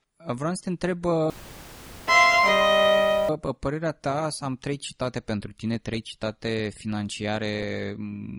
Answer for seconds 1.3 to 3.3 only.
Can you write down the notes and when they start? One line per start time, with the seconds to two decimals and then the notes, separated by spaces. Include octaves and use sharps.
2.08 E5 F5 C6
2.45 G3 D#5